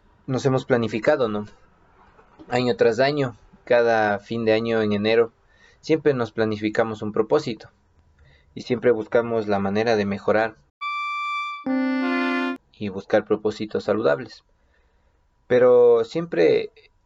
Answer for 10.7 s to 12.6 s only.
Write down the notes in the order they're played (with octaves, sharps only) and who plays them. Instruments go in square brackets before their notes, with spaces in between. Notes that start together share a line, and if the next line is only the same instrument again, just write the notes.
[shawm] D6
[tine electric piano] C4 [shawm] D4
[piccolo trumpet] F4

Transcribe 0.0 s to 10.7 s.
nos hemos planificado, ¿no? Año tras año, cada fin de año en enero, siempre nos planificamos un propósito y siempre buscamos la manera de mejorar